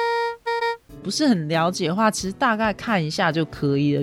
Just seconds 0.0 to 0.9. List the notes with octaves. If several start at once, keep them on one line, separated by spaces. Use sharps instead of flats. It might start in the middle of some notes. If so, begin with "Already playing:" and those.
Already playing: A#4
A#4
A#4